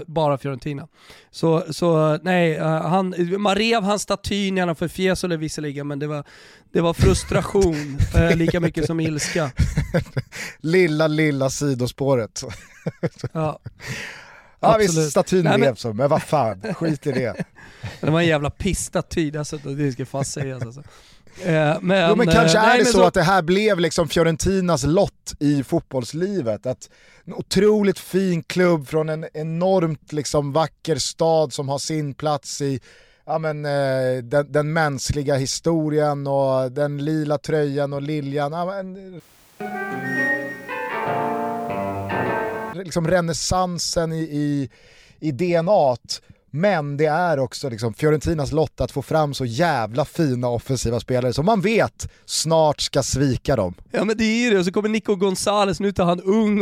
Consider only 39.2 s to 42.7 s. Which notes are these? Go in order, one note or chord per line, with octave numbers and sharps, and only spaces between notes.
G#3 F#5
G4
F#2 C3 F#3
A#6
D4 G#4 C#5
B4 C5 A5
A3 G4 A#4 C#5
A#2 D3 F3
G2
B1 F#2 A#2 D#4 A5 A#5
A3 D#4